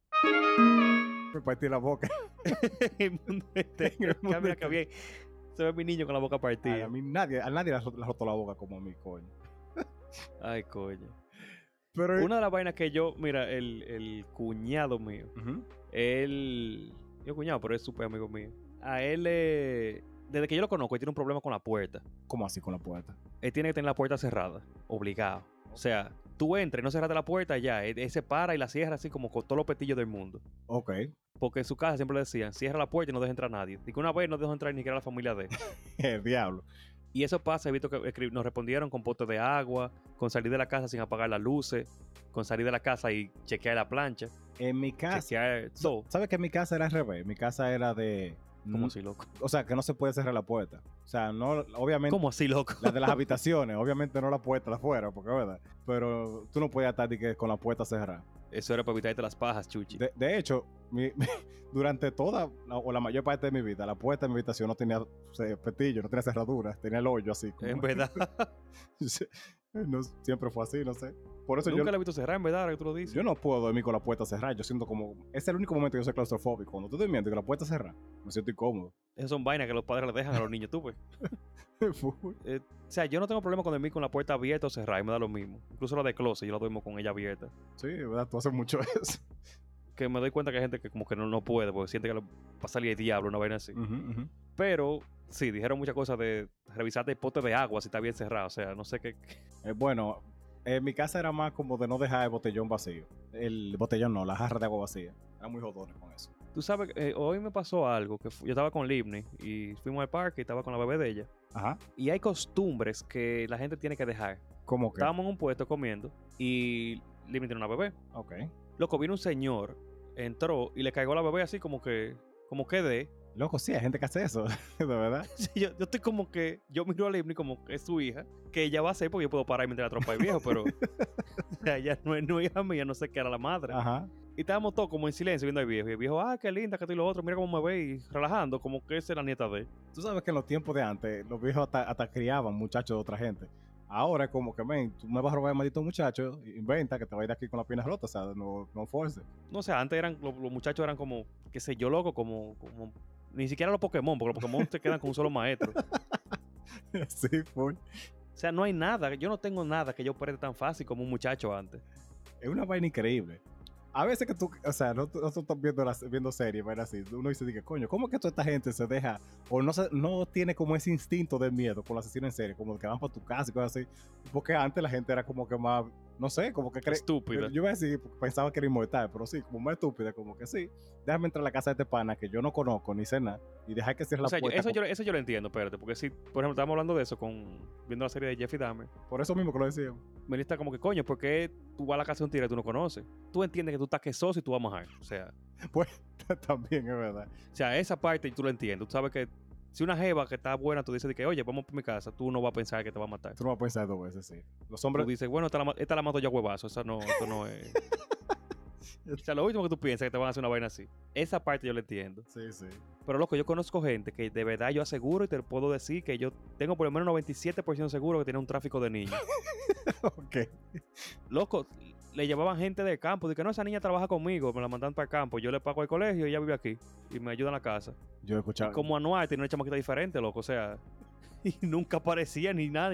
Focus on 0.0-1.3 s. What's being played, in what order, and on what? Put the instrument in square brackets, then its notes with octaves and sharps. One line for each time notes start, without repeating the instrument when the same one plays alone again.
[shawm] D#5
[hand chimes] D#4 G#4 [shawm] C#5
[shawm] F5
D#5
[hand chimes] A#3 [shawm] D#5
[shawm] C#5